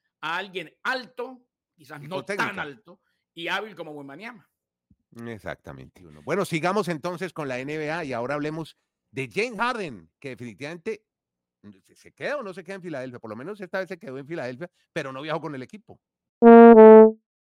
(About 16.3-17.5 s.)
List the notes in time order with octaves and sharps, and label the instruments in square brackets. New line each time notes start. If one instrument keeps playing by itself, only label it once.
[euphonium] A#3
A3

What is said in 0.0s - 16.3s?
a alguien alto, quizás no tan alto, y hábil como Wembanyama. Exactamente. Bueno, sigamos entonces con la NBA y ahora hablemos de James Harden, que definitivamente se queda o no se queda en Filadelfia. Por lo menos esta vez se quedó en Filadelfia, pero no viajó con el equipo.